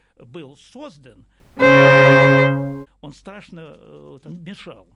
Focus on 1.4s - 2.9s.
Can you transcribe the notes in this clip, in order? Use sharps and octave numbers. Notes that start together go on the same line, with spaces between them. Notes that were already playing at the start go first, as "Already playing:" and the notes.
C#3 C5